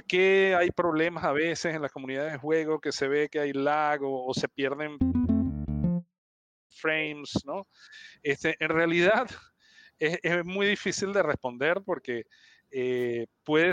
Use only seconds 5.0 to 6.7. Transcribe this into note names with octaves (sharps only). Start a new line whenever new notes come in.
F2 C4
B3
F2
A3 C4
D2
D2
F3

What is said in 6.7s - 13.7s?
frames, ¿no? Este, en realidad es, muy difícil de responder porque eh, puede